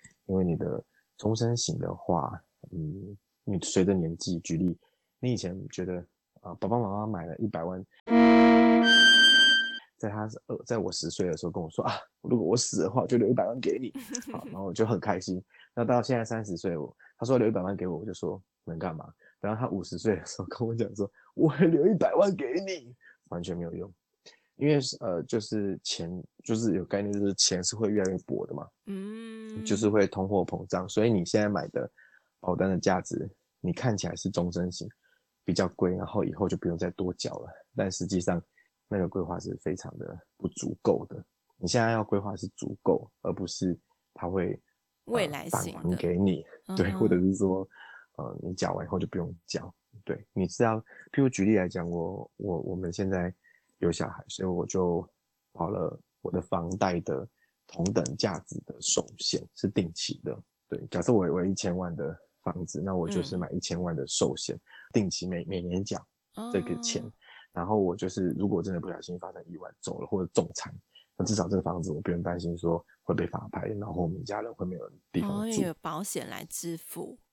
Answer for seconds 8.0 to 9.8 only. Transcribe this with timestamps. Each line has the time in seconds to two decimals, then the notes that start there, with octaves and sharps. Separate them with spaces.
8.10 A#3 E4
8.84 G6